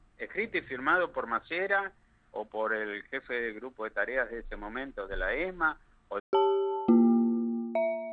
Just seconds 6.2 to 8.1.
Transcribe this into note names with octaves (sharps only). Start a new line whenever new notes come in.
G4 A5
A#3 F4
E5